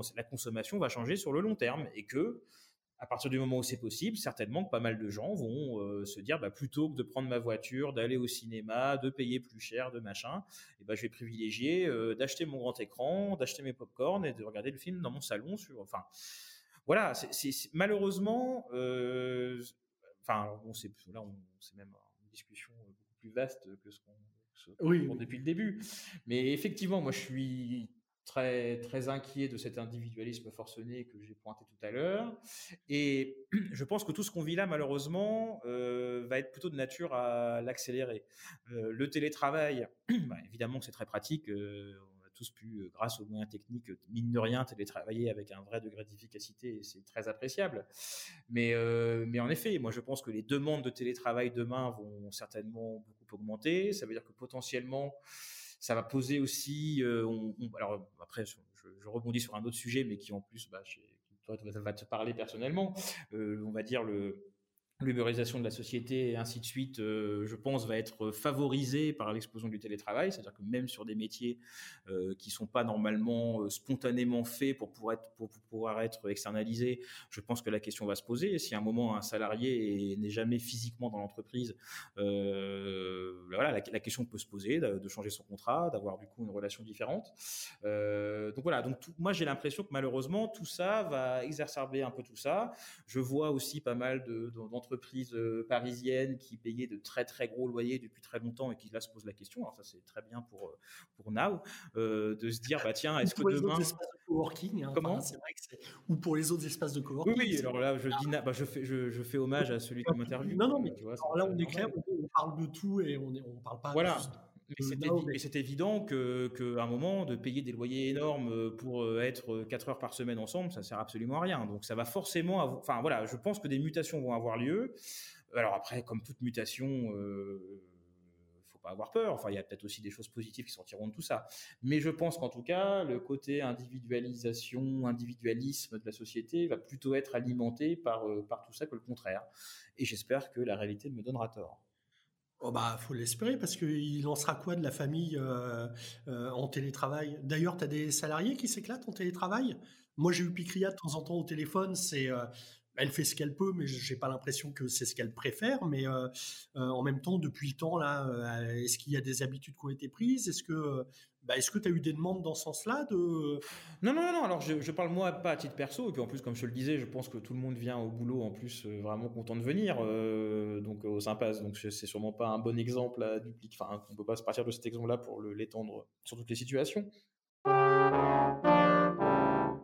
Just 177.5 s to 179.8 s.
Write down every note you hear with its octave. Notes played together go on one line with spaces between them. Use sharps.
C#3 G4
D2 C#3 G#4
D#2 F3 D4
A1 D2 C#3 G3 E4 A4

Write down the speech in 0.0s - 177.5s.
la consommation va changer sur le long terme et que à partir du moment où c'est possible, certainement que pas mal de gens vont euh, se dire, bah, plutôt que de prendre ma voiture, d'aller au cinéma, de payer plus cher, de machin, et eh ben, je vais privilégier euh, d'acheter mon grand écran, d'acheter mes pop-corn et de regarder le film dans mon salon. Sur, enfin, voilà, c'est malheureusement, euh, enfin, on sait, là, c'est même une discussion beaucoup plus vaste que ce qu'on oui. depuis le début. Mais effectivement, moi, je suis très, très inquiet de cet individualisme forcené que j'ai pointé tout à l'heure. Et je pense que tout ce qu'on vit là, malheureusement, euh, va être plutôt de nature à l'accélérer. Euh, le télétravail, bah, évidemment que c'est très pratique. Euh, on a tous pu, grâce aux moyens techniques, mine de rien, télétravailler avec un vrai degré d'efficacité c'est très appréciable. Mais, mais en effet, moi je pense que les demandes de télétravail demain vont certainement beaucoup augmenter. Ça veut dire que potentiellement, ça va poser aussi. Euh, alors après, je, rebondis sur un autre sujet, mais qui en plus, bah, toi, va te parler personnellement. Euh, on va dire le l'ubérisation de la société et ainsi de suite, euh, je pense, va être favorisée par l'explosion du télétravail. C'est-à-dire que même sur des métiers euh, qui sont pas normalement euh, spontanément faits pour pouvoir, être, externalisés, je pense que la question va se poser. Si à un moment un salarié n'est jamais physiquement dans l'entreprise, euh, voilà, la, question peut se poser de, changer son contrat, d'avoir du coup une relation différente. Donc voilà. Donc moi j'ai l'impression que malheureusement tout ça va exacerber un peu tout ça. Je vois aussi pas mal de, de entreprises parisiennes qui payaient de très très gros loyers depuis très longtemps et qui là se posent la question. Alors ça c'est très bien pour pour Now de se dire bah tiens est-ce que demain coworking. Hein, Comment c'est vrai que Ou pour les autres espaces de coworking. Oui, oui alors là, je, dis, bah, je, fais, je, je, fais hommage à celui qui m'interviewe. Non, non, mais tu vois, là, on est clair, on, parle de tout et on ne on parle pas voilà. Mais c'est évident qu'à que un moment, de payer des loyers énormes pour euh, être 4 heures par semaine ensemble, ça sert absolument à rien. Donc ça va forcément avoir... Enfin voilà, je pense que des mutations vont avoir lieu. Alors après, comme toute mutation... Euh, avoir peur. Enfin, il y a peut-être aussi des choses positives qui sortiront de tout ça. Mais je pense qu'en tout cas, le côté individualisation, individualisme de la société va plutôt être alimenté par, euh, par tout ça que le contraire. Et j'espère que la réalité me donnera tort. Oh bah, faut l'espérer parce qu'il en sera quoi de la famille euh, euh, en télétravail? D'ailleurs, tu as des salariés qui s'éclatent en télétravail? Moi, j'ai eu Picria de temps en temps au téléphone. C'est elle fait ce qu'elle peut, mais j'ai pas l'impression que c'est ce qu'elle préfère. Mais euh, euh, en même temps, depuis le temps, là, euh, est-ce qu'il y a des habitudes qui ont été prises? Est-ce que que tu as eu des demandes dans ce sens-là de... Non, non, non, alors je, je, parle moi pas à titre perso, et puis en plus, comme je te le disais, je pense que tout le monde vient au boulot en plus vraiment content de venir, donc au Sympas, donc c'est sûrement pas un bon exemple à dupliquer, enfin, on peut pas se partir de cet exemple-là pour l'étendre sur toutes les situations.